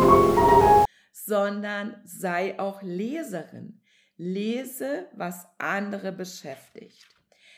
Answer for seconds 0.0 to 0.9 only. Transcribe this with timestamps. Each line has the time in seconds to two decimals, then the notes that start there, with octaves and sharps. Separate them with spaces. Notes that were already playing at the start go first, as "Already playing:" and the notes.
Already playing: C3 F3 G#3 C4 C6
0.08 C#6
0.37 A#5
0.48 A#5
0.61 G#5